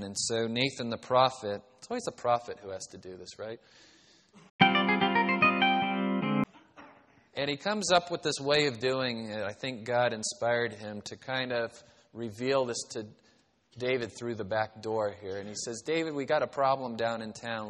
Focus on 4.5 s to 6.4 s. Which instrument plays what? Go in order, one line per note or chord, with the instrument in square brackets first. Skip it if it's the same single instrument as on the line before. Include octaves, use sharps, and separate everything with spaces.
[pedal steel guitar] G3 C4 F4 G5
D5
G#4
G3 C4 F4 G4
A#4
C5
G3 C4 F4 D#5
G5
G3 C4 F4
D3 G#3 C4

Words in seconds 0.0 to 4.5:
And so Nathan the prophet, it's always the prophet who has to do this, right?